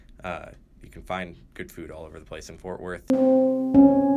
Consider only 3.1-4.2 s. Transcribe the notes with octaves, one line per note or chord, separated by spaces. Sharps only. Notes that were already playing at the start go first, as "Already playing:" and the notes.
Already playing: C4
C#4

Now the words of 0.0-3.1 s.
Uh, you can find good food all over the place in Fort Worth.